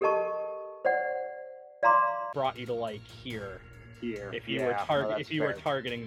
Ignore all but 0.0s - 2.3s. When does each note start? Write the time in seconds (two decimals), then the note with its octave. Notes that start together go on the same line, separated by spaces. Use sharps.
0.01 G4 A4 A#4 D#5 A5 C#6
0.85 C5 D5 F#5
1.83 D5 F5 A#5 C6 D6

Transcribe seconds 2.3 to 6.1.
brought you to like here here, if you yeah, were no, tar- that's if you were targeting